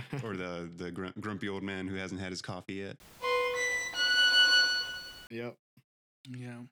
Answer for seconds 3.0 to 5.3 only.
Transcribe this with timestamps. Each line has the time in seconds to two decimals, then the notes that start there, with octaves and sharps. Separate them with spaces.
3.21 B4 C6
3.56 B6
3.95 F#6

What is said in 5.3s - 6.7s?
yep yeah.